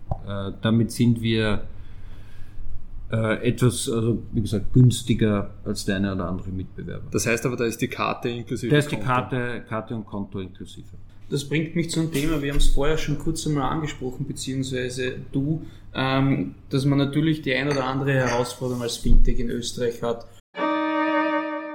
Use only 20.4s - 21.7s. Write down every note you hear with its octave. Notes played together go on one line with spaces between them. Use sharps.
D#4 D5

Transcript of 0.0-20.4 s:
Äh, damit sind wir äh, etwas, also wie gesagt, günstiger als der eine oder andere Mitbewerber. Das heißt aber, da ist die Karte inklusive. Da ist die Karte, Karte und Konto inklusive. Das bringt mich zu einem Thema, wir haben es vorher schon kurz einmal angesprochen, beziehungsweise du, ähm, dass man natürlich die ein oder andere Herausforderung als Fintech in Österreich hat,